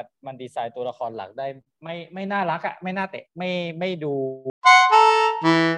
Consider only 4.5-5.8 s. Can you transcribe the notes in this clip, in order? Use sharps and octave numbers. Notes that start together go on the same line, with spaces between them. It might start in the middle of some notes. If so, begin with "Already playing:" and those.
F#5 C6
A4 A#5
E3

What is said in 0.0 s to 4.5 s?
มันดีไซน์ตัวละครหลักได้ไม่ไม่น่ารักอะไม่น่าเตะไม่ไม่ดู